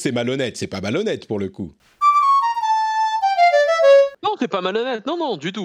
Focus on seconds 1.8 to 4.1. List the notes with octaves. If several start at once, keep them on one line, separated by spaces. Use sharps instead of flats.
D6
D6
C#6
A#5
A#5
A5
G5
F5
D5
E5
C#5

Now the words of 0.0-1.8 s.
c'est malhonnête. C'est pas malhonnête pour le coup.